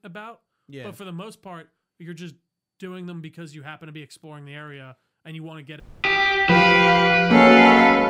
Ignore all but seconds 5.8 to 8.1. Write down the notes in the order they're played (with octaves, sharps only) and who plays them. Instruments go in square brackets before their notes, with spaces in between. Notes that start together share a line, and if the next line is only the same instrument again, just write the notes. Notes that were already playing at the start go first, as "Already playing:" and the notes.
[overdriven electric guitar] G4
[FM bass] F3 [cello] G4 F5 [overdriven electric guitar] B4
[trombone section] F#3 G#3 C#4 [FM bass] A#3 [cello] A4 F5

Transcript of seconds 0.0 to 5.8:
about. Yeah. But for the most part, you're just doing them because you happen to be exploring the area and you want to get